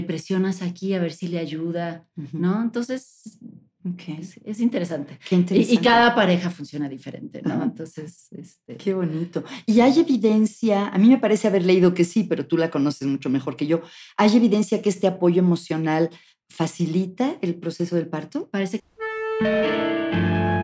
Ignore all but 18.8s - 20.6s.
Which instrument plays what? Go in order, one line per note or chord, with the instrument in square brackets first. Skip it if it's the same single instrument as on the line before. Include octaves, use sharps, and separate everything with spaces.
[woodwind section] A4
[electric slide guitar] A3 D#5
D4 E4 A#4
[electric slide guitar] G2 F3 A3 [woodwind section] G#5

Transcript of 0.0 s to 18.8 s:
presionas aquí a ver si le ayuda? ¿No? Entonces, es, interesante. Y, cada pareja funciona diferente, ¿no? Entonces, este... Qué bonito. Y hay evidencia, a mí me parece haber leído que sí, pero tú la conoces mucho mejor que yo. ¿Hay evidencia que este apoyo emocional facilita el proceso del parto? Parece